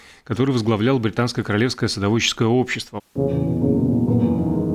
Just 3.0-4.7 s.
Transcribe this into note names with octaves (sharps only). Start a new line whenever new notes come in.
E2 C#3
E2
B2
F#1 C#3
B2
F#1
F#1 B3
E2
D#3
G#3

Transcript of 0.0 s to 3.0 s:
который возглавлял Британское королевское садоводческое общество.